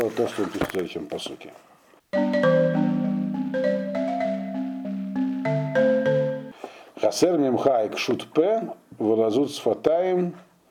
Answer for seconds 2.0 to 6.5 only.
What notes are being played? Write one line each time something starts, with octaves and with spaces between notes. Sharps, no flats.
G3 B3 D4 D5
D5
E3 C5
G3 B3 D4
G3
C4
C5
G3 D5
C4 E5
F5
G3 E5
C4
G3
C4
D3 E5
A3 C4 C5
D3 C5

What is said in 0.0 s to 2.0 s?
вот то, что он пишет в следующем посуке.